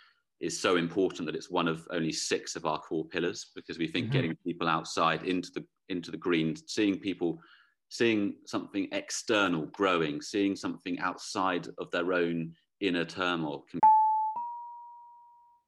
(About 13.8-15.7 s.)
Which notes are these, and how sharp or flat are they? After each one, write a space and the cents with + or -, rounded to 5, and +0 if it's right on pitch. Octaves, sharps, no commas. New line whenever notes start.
A5 -20
A#5 +35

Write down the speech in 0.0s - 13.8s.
is so important that it's one of only six of our core pillars because we think mm-hmm. getting people outside into the into the green, seeing people, seeing something external growing, seeing something outside of their own inner turmoil can